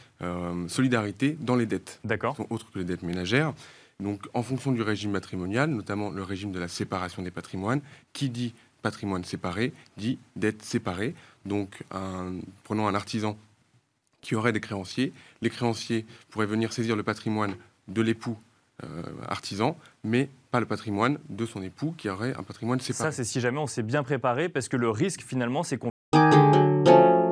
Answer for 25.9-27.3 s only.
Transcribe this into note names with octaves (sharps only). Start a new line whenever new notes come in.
D#3 G#5 D6
D3 G#3 G4
F#3
F3 F#3 A3 C#4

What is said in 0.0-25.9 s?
euh, solidarité dans les dettes. D'accord. Autres que les dettes ménagères. Donc, en fonction du régime matrimonial, notamment le régime de la séparation des patrimoines, qui dit patrimoine séparé dit dette séparée. Donc, prenons un artisan qui aurait des créanciers. Les créanciers pourraient venir saisir le patrimoine de l'époux artisan, mais pas le patrimoine de son époux qui aurait un patrimoine séparé. Ça, c'est si jamais on s'est bien préparé, parce que le risque finalement, c'est qu'on